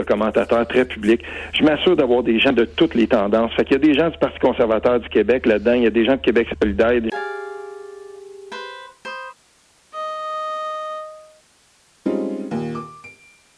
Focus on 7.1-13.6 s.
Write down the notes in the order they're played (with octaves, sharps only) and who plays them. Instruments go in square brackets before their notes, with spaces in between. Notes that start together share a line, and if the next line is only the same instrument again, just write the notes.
[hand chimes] G4 G#4 [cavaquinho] D5 F5 G#5
[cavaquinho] B4 C5
[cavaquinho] C5 [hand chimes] B5 D#6
[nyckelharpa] D#5
[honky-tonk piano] G3 G#3 C4 C#4 D#4 F4
D#2 A#2
D6
D7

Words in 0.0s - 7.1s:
commentateur très public, je m'assure d'avoir des gens de toutes les tendances. Fait qu'il y a des gens du Parti conservateur du Québec là-dedans, il y a des gens de Québec solidaire, il y a des